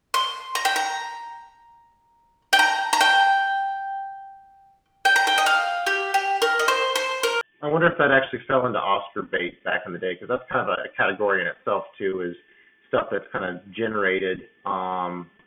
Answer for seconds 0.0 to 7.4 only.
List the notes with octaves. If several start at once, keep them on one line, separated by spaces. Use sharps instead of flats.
C6
A#5
G5
A#5
G5
A#5
A#5
G5
G5
A#5
G5
D#5
F5
G4
G4
A#4
D#5
C5
C5
A#4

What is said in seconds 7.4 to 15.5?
I wonder if that actually fell into Oscar bait back in the day, because that's kind of a category in itself too, is stuff that's kind of generated um,